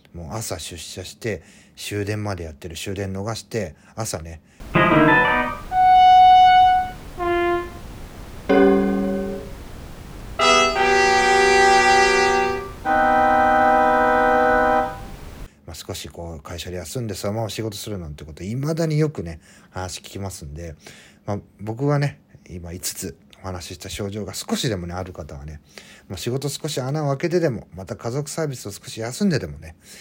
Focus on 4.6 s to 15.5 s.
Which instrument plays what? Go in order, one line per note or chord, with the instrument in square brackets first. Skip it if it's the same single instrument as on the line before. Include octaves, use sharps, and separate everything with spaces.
[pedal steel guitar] F3 G#3 E4 D#5
D3 D#3 A#3 D#4 E4
F#3 B4 A5
B3 D#4 D5
[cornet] F#5
F4
[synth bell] G3 C#4 G4 A4 C#5
[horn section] G3 B3 G#4 E5
F#3 B3 G4
[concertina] B3 C4 D#4 B4 G5